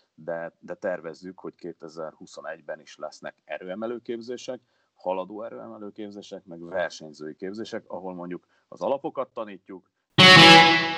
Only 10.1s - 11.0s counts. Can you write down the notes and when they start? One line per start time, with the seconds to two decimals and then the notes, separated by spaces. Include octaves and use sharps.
10.20 F#3
10.37 E3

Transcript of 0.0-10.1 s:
de, de tervezzük, hogy 2021-ben is lesznek erőemelőképzések, haladó erőemelőképzések, meg versenyzői képzések, ahol mondjuk az alapokat tanítjuk,